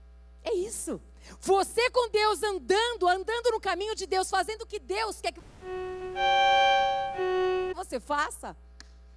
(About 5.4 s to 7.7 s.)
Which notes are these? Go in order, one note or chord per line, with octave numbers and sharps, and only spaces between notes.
F#4
C#5 G5
F#4